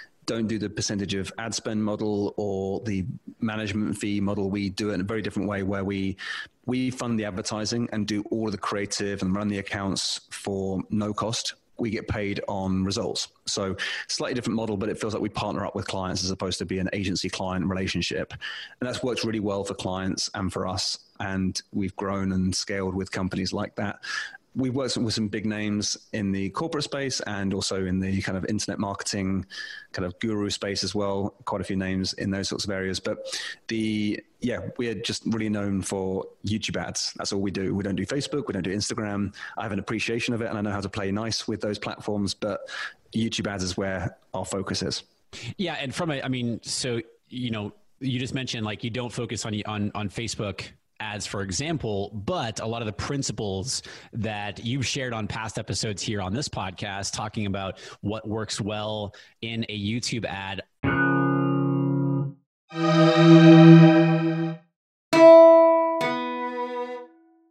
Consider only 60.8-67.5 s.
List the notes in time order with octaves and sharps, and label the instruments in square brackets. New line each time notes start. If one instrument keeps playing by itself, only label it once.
[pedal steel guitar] C#3 F3 A#4 F#6
[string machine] E3 E4 D#5 G5 D#6
[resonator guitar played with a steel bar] E4
B3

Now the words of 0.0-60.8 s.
don't do the percentage of ad spend model or the management fee model. We do it in a very different way where we we fund the advertising and do all of the creative and run the accounts for no cost we get paid on results. So slightly different model, but it feels like we partner up with clients as opposed to be an agency client relationship. And that's worked really well for clients and for us. And we've grown and scaled with companies like that we've worked with some big names in the corporate space and also in the kind of internet marketing kind of guru space as well. Quite a few names in those sorts of areas. But the yeah, we are just really known for YouTube ads. That's all we do. We don't do Facebook. We don't do Instagram. I have an appreciation of it, and I know how to play nice with those platforms. But YouTube ads is where our focus is. Yeah, and from a, I mean, so you know, you just mentioned like you don't focus on on on Facebook ads, for example, but a lot of the principles that you've shared on past episodes here on this podcast, talking about what works well in a YouTube ad,